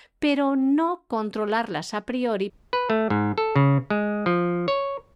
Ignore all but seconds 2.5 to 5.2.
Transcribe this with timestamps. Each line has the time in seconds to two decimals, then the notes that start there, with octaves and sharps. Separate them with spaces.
2.73 B4
2.90 A3
3.10 G#2
3.38 A4
3.56 C#3
3.90 G#3
4.26 F3
4.68 C#5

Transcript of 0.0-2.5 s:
pero no controlarlas a priori